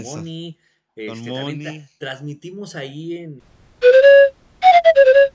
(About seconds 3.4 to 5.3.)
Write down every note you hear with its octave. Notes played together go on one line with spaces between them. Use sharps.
B4
C5
C#5
F#5
F5
E5
C#5
C5
C#5